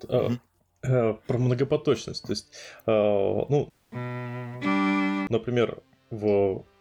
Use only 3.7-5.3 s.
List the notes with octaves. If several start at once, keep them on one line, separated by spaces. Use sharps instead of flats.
B2
G3 D4